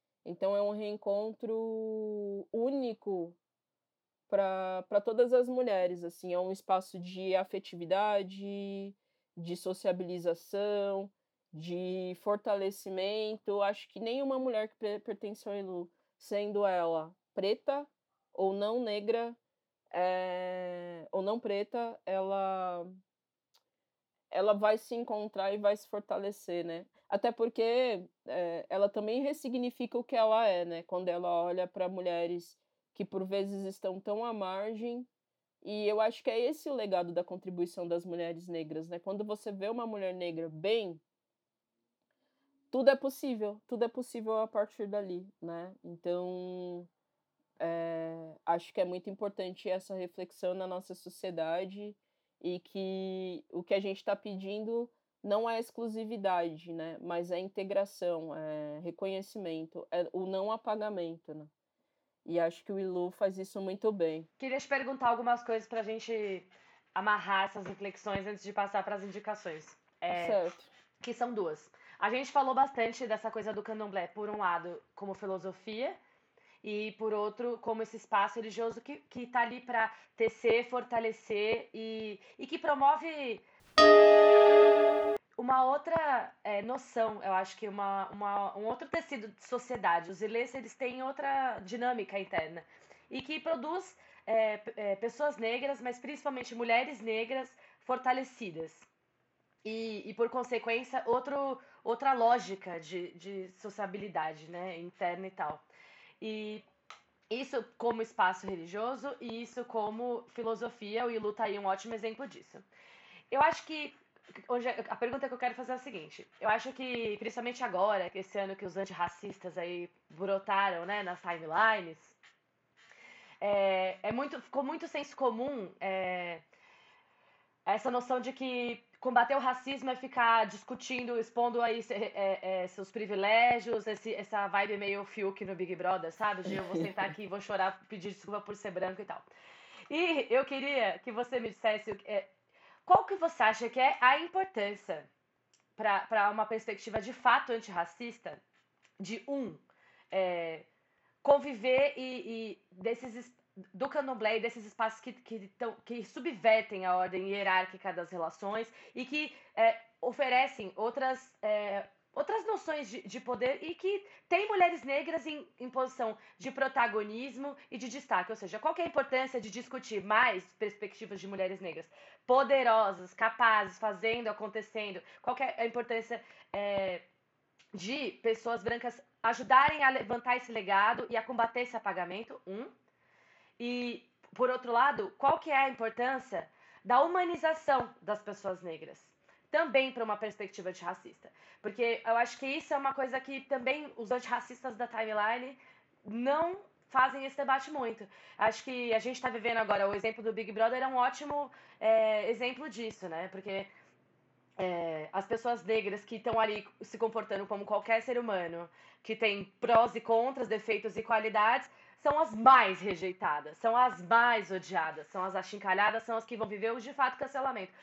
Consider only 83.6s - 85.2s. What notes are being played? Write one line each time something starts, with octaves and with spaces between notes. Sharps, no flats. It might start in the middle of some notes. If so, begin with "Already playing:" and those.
D4 G#4 D#5 E5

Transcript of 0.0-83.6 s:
Então, é um reencontro único para todas as mulheres. assim É um espaço de afetividade, de sociabilização, de fortalecimento. Acho que nenhuma mulher que pertence ao Elu sendo ela preta ou não negra é, ou não preta, ela ela vai se encontrar e vai se fortalecer, né? Até porque é, ela também ressignifica o que ela é, né? Quando ela olha para mulheres que por vezes estão tão à margem. E eu acho que é esse o legado da contribuição das mulheres negras, né? Quando você vê uma mulher negra bem, tudo é possível, tudo é possível a partir dali, né? Então, é, acho que é muito importante essa reflexão na nossa sociedade e que o que a gente está pedindo não é exclusividade, né? Mas é integração, é reconhecimento, é o não apagamento, né? E acho que o Ilu faz isso muito bem. Queria te perguntar algumas coisas para a gente amarrar essas reflexões antes de passar para as indicações. É, certo. Que são duas. A gente falou bastante dessa coisa do candomblé, por um lado, como filosofia, e por outro, como esse espaço religioso que, que tá ali para tecer, fortalecer e, e que promove